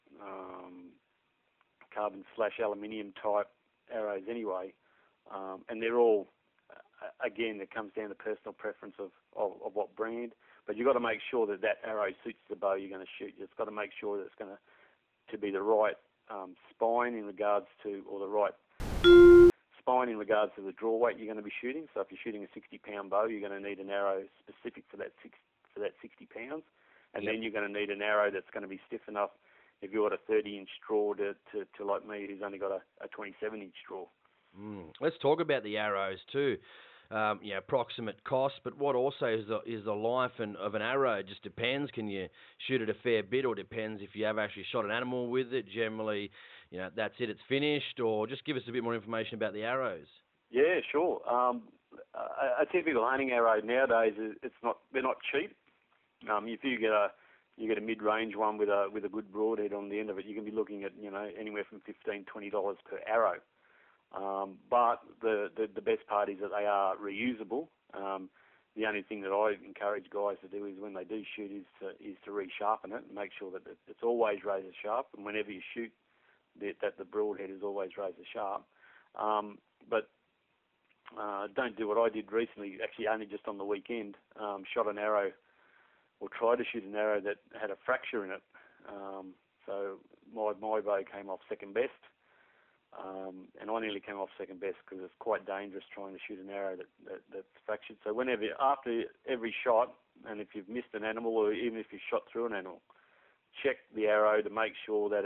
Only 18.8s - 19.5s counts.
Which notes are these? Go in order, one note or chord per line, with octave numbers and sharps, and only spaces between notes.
F4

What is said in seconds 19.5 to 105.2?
spine in regards to the draw weight you're going to be shooting. So if you're shooting a 60 pound bow, you're going to need an arrow specific for that six, for that 60 pounds, and yep. then you're going to need an arrow that's going to be stiff enough if you've got a 30 inch draw to, to, to like me who's only got a, a 27 inch draw. Mm. Let's talk about the arrows too. Um, you know, approximate cost, but what also is the is the life and, of an arrow? It just depends. Can you shoot it a fair bit, or depends if you have actually shot an animal with it? Generally, you know, that's it, it's finished. Or just give us a bit more information about the arrows. Yeah, sure. Um, a, a typical hunting arrow nowadays it's not they're not cheap. Um, if you get a you get a mid-range one with a with a good broadhead on the end of it, you can be looking at you know anywhere from fifteen twenty dollars per arrow. Um, but the, the the best part is that they are reusable. Um, the only thing that I encourage guys to do is when they do shoot is to, is to resharpen it and make sure that it's always razor sharp. And whenever you shoot, that, that the broadhead is always razor sharp. Um, but uh, don't do what I did recently. Actually, only just on the weekend, um, shot an arrow or tried to shoot an arrow that had a fracture in it. Um, so my my bow came off second best, um, and I nearly came off second best because it's quite dangerous trying to shoot an arrow that, that that's fractured. So whenever after every shot, and if you've missed an animal or even if you shot through an animal, check the arrow to make sure that